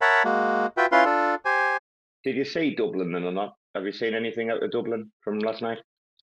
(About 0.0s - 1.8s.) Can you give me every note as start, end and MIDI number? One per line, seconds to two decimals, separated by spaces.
0.01 0.23 70
0.01 0.23 73
0.01 0.23 76
0.01 0.23 78
0.01 0.23 81
0.01 0.23 83
0.25 0.66 56
0.25 0.66 58
0.25 0.66 66
0.77 0.86 65
0.77 0.86 66
0.77 0.86 71
0.77 0.86 76
0.77 0.86 79
0.92 1.05 61
0.92 1.05 64
0.92 1.05 65
0.92 1.05 71
0.92 1.05 77
0.92 1.05 84
1.05 1.35 62
1.05 1.35 65
1.05 1.35 69
1.45 1.77 67
1.45 1.77 72
1.45 1.77 80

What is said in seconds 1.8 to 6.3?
Did you see Dublin then or not? Have you seen anything out of Dublin from last night?